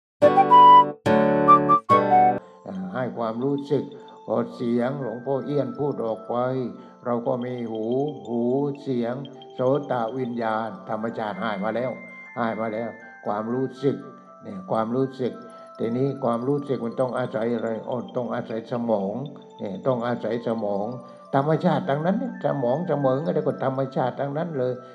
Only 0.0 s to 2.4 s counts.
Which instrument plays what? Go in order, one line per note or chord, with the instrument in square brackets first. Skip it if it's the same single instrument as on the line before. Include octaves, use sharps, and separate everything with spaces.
[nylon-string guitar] D3 G3 B3 F#4 [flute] D5
[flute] G5
B5
[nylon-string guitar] D2 D3 F#3
[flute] D6
D6
[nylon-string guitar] B2 G3 B3 D4 A4 [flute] C#6
[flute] F#5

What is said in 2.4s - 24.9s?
อ่าให้ความรู้สึกพอเสียงหลวงพ่อเอี้ยนพูดออกไปเราก็มีหูหูเสียงโสตวิญญาณ ธรรมชาติให้มาแล้วให้มาแล้วความรู้สึกเนี่ยความรู้สึกทีนี้ความรู้สึกมันต้องอาศัยอะไรอ๋อต้องอาศัยสมองเนี่ยต้องอาศัยสมองธรรมชาติทั้งนั้นเนี่ยสมองสมองอะไรก็ธรรมชาติทั้งนั้นเลย